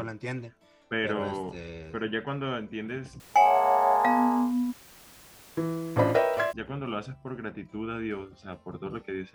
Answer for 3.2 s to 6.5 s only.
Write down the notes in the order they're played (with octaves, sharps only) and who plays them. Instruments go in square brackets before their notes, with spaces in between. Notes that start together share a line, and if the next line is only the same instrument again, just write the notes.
[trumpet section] G#3 A#3 A5 [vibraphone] C#5 E5 F#5 [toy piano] G#5
[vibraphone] B3 [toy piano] F5
[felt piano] E3
A1 D4 F4 C5 D#5 B5
A#4 B4 C#5 D#5 E5 G5
D5 E5 C6 G#6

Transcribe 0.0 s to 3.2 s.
lo entiende. Pero, pero, este- pero ya cuando entiendes,